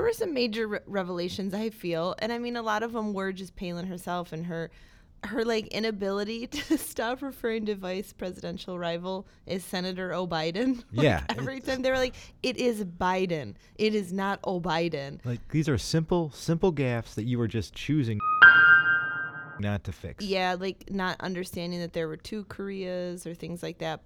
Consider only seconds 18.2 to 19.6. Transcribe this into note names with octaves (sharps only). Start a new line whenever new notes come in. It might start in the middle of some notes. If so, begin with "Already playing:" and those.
Already playing: D#6
F6 G6